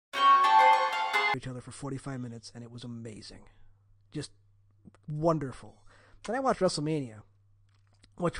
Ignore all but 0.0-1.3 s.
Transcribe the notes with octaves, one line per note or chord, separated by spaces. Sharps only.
C#4 F#4 G5 C#6
D4 G5 A5
C5 F#5 G#5
C#6
F5
G#4 F#5 A5 C6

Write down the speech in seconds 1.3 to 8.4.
each other for 45 minutes, and it was amazing, just wonderful. Then I watched WrestleMania, which